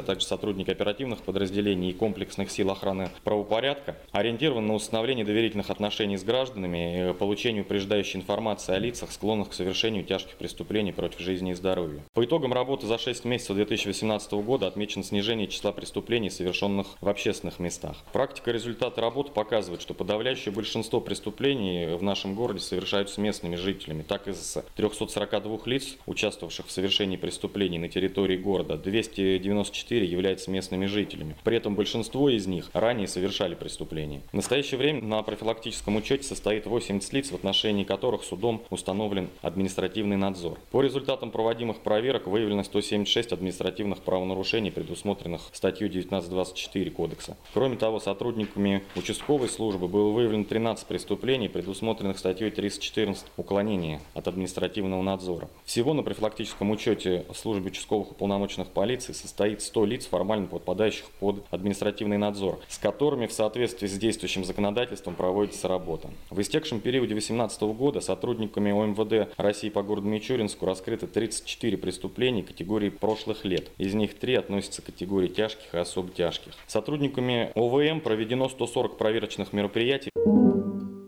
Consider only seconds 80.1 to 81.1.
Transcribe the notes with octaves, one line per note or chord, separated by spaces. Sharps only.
A#4
G#3
B3
G3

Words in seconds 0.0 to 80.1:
также сотрудники оперативных подразделений и комплексных сил охраны правопорядка ориентирован на установление доверительных отношений с гражданами и получение упреждающей информации о лицах, склонных к совершению тяжких преступлений против жизни и здоровья. По итогам работы за 6 месяцев 2018 года отмечено снижение числа преступлений, совершенных в общественных местах. Практика результаты работы показывает, что подавляющее большинство преступлений в нашем городе совершаются местными жителями. Так из 342 лиц, участвовавших в совершении преступлений на территории города, 294 являются местными жителями. При этом большинство из них ранее совершали преступления. В настоящее время на профилактическом учете состоит 80 лиц, в отношении которых судом установлен административный надзор. По результатам проводимых проверок выявлено 176 административных правонарушений, предусмотренных статьей 1924 Кодекса. Кроме того, сотрудниками участковой службы было выявлено 13 преступлений, предусмотренных предусмотренных статьей 314 уклонение от административного надзора. Всего на профилактическом учете службы участковых уполномоченных полиции состоит 100 лиц, формально подпадающих под административный надзор, с которыми в соответствии с действующим законодательством проводится работа. В истекшем периоде 2018 года сотрудниками ОМВД России по городу Мичуринску раскрыто 34 преступления категории прошлых лет. Из них 3 относятся к категории тяжких и особо тяжких. Сотрудниками ОВМ проведено 140 проверочных мероприятий